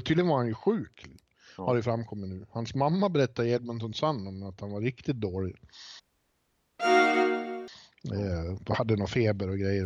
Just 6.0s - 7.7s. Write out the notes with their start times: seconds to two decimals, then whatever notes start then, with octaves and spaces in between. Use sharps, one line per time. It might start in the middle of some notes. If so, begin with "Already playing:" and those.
6.84 A#3 D#4 F#4 A#4 F5